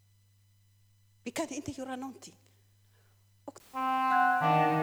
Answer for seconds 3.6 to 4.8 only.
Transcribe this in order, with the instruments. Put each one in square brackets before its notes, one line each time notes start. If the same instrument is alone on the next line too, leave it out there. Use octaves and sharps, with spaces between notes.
[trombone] C4
[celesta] F#5 F#6 G#6
[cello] D#3 [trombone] D4 [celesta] F5 F#5 D6